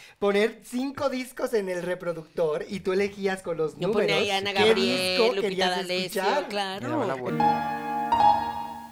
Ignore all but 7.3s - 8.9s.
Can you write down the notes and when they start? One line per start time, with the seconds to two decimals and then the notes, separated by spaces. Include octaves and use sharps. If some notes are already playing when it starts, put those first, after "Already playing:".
Already playing: D#3 A#3 D4
7.40 G#5
8.12 A#5
8.20 G#5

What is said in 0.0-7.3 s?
Poner cinco discos en el reproductor y tú elegías con los Yo números ponía ahí a Ana qué Gabriel, disco Lupita querías D'Alessio, escuchar. claro.